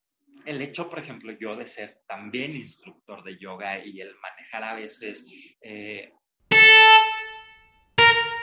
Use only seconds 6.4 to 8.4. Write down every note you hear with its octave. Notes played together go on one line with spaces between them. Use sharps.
A4
A#4